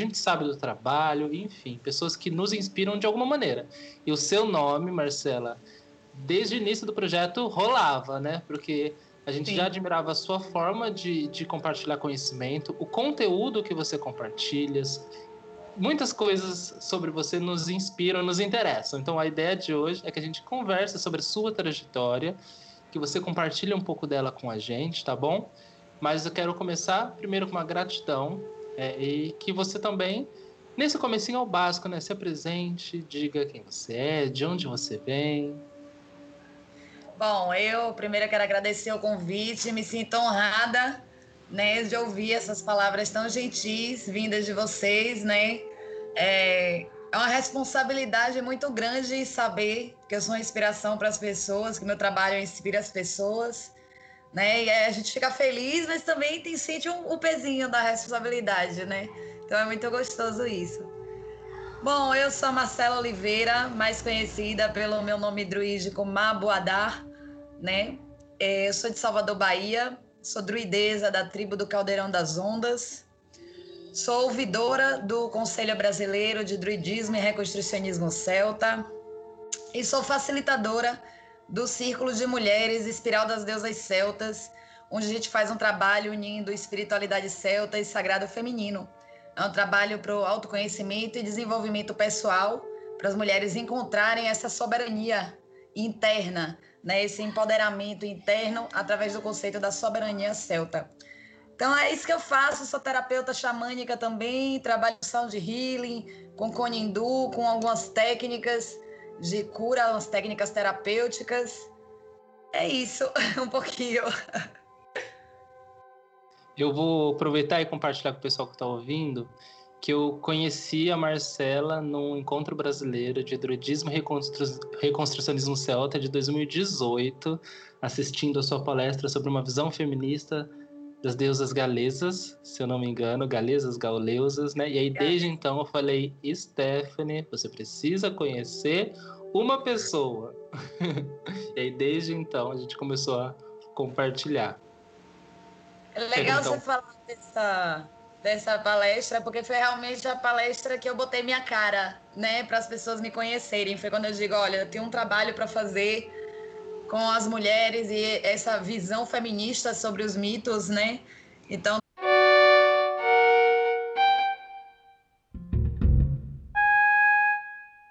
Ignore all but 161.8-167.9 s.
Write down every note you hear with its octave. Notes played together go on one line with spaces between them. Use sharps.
F#4 D5
A#4 F#5
G5
F3
D1 A2
D#3
F1 C2
C#3
G#5